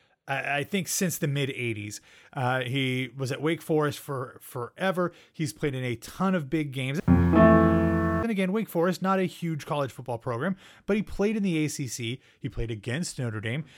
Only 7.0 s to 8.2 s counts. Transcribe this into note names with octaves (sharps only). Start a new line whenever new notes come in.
F2
E3 A3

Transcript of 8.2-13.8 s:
And again, Wake Forest, not a huge college football program, but he played in the ACC. He played against Notre Dame.